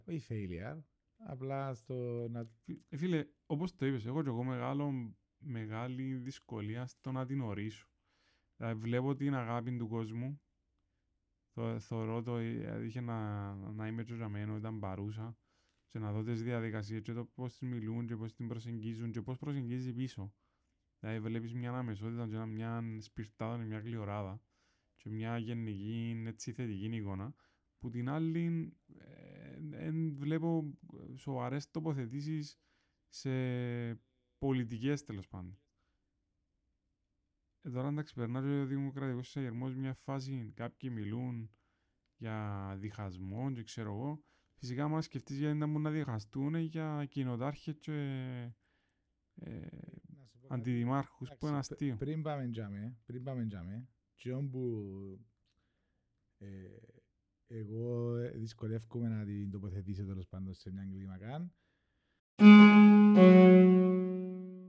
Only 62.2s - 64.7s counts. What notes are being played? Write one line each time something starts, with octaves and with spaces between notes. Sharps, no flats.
G#3
F#3